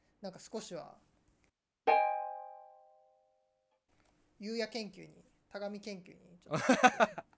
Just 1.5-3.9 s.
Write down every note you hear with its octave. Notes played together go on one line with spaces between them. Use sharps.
C5 D#5 G5 G#5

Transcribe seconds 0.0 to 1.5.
なんか少しは